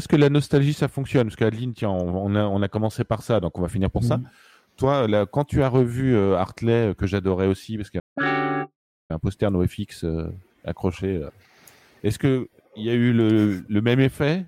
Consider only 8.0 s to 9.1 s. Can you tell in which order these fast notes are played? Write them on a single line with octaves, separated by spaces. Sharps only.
C#4 D3 F#4 G4